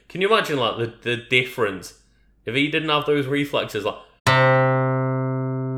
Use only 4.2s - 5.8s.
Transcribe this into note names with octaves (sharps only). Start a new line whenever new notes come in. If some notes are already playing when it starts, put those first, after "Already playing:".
C3